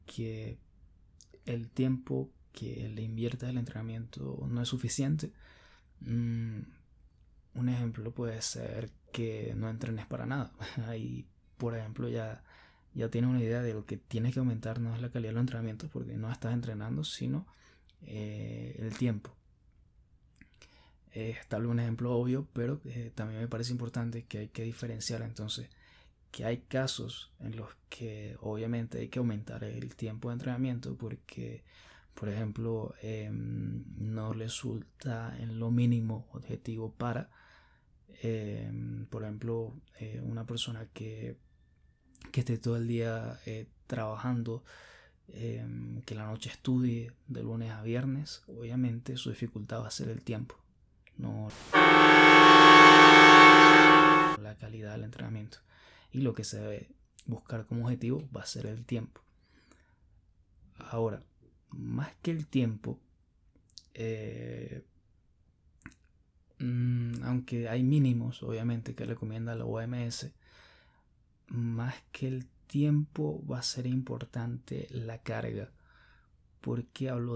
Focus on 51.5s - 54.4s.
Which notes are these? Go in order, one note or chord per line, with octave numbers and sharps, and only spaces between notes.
D#3 F3 F#4 G4 A4 C#5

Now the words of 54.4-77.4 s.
la calidad del entrenamiento. Y lo que se debe buscar como objetivo va a ser el tiempo. Ahora, más que el tiempo, eh, mm, aunque hay mínimos, obviamente, que recomienda la OMS, más que el tiempo va a ser importante la carga ¿Por qué hablo